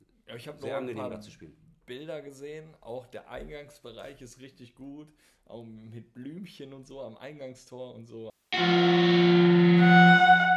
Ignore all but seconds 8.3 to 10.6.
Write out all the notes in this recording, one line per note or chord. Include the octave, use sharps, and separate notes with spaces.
F3 F#4
F#5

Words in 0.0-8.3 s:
Ja, ich habe sehr noch ein angenehm paar da zu spielen. Bilder gesehen. Auch der Eingangsbereich ist richtig gut. Auch mit Blümchen und so am Eingangstor und so.